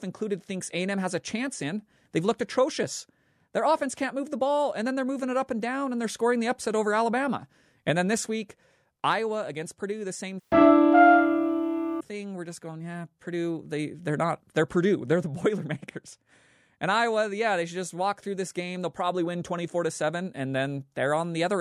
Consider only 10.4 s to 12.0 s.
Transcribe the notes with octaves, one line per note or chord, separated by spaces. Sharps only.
D4 E4 E5
F5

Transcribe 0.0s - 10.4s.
included, thinks A&M has a chance in. They've looked atrocious. Their offense can't move the ball, and then they're moving it up and down, and they're scoring the upset over Alabama. And then this week, Iowa against Purdue, the same